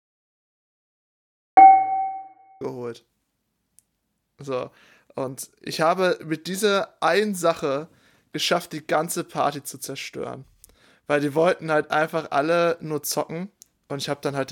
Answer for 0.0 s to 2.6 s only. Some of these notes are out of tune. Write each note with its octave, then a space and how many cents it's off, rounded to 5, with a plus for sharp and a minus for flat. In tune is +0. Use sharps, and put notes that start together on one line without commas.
G5 -30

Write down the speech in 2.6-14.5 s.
geholt. So. Und ich habe mit dieser einen Sache geschafft, die ganze Party zu zerstören. Weil die wollten halt einfach alle nur zocken. Und ich habe dann halt